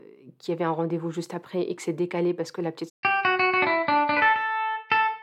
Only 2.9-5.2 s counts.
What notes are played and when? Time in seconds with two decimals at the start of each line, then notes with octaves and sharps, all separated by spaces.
3.05 G4
3.25 F#4
3.39 F#4
3.54 F#4
3.62 D4
3.67 E4
3.88 D4
4.09 D4
4.17 B4
4.22 A4
4.36 A4
4.92 A4